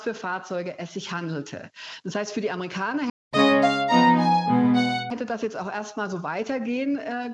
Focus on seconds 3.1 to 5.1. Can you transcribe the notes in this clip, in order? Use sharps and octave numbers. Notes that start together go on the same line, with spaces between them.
C#3 G#3 C#4 D#5
F5
F3 B3 D#4 A#5
G#5
B2 G#3 B3
F#5